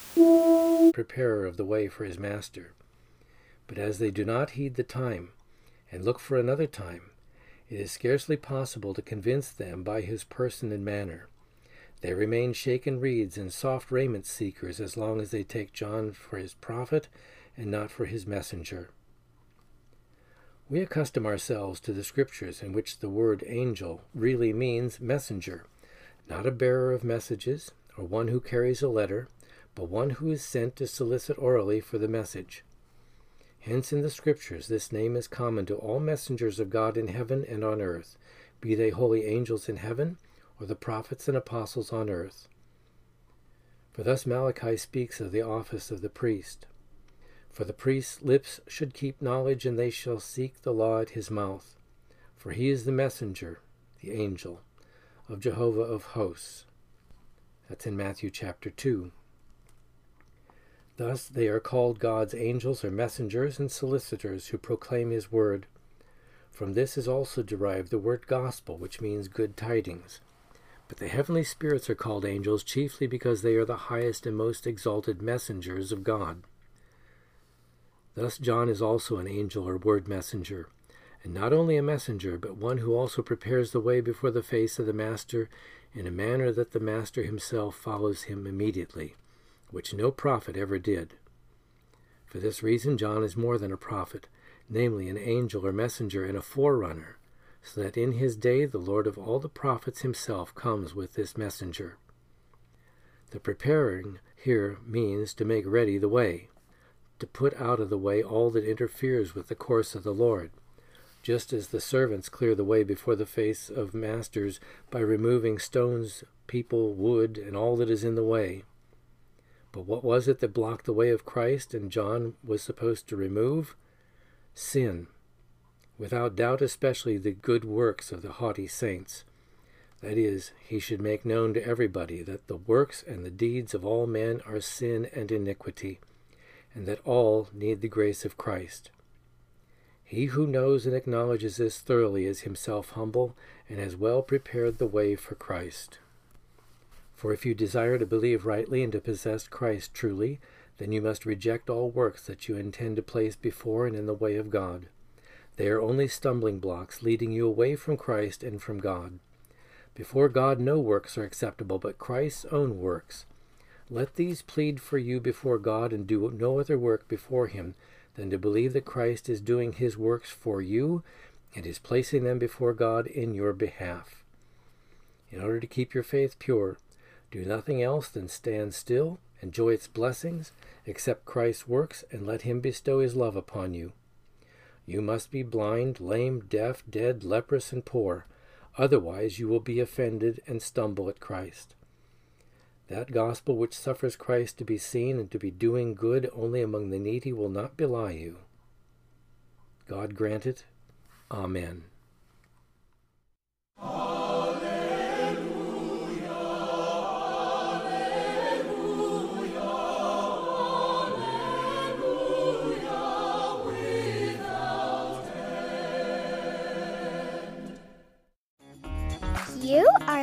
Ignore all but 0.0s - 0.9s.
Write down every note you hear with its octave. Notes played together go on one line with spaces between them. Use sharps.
E4